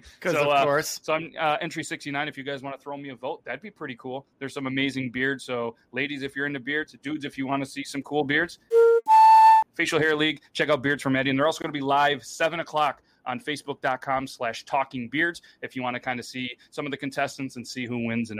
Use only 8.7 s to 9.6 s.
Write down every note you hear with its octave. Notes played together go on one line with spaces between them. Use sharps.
A#4
A5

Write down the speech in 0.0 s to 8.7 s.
because So, of uh, course. So I'm uh, entry 69. If you guys want to throw me a vote, that'd be pretty cool. There's some amazing beards. So ladies, if you're into beards, dudes, if you want to see some cool beards,